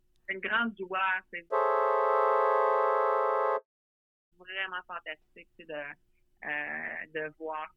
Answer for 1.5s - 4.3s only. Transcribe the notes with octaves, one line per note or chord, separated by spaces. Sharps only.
G#4 A4 C5 C#5 E5